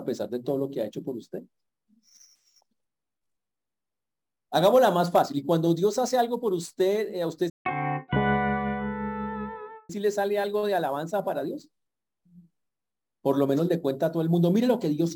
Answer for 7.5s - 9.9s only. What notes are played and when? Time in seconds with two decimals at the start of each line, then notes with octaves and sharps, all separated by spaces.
7.66 D3 C4 F#4
8.13 C#2 G#3 B4 D5 F#5
8.82 A4